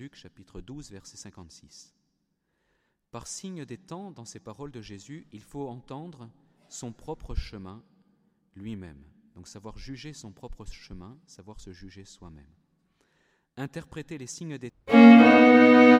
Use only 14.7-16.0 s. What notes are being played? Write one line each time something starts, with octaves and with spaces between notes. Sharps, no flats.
A#3 C#4
B3 D#4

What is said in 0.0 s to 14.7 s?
Luc chapitre 12 verset 56. Par signe des temps, dans ces paroles de Jésus, il faut entendre son propre chemin lui-même. Donc savoir juger son propre chemin, savoir se juger soi-même. Interpréter les signes des